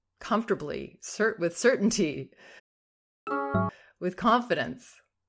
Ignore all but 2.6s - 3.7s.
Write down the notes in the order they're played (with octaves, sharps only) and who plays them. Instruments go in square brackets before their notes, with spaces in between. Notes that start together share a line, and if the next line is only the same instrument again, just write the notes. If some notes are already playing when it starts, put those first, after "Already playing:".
[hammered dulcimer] C#4 G#4 [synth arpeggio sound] E6
[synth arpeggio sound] G#2 F#3 E5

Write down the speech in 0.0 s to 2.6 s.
comfortably, cert- with certainty,